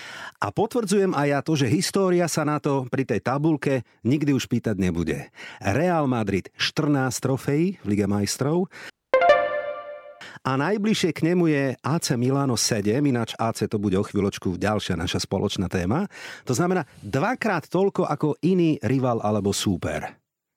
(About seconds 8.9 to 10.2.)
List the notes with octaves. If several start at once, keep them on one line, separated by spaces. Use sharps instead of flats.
C5
F5
D5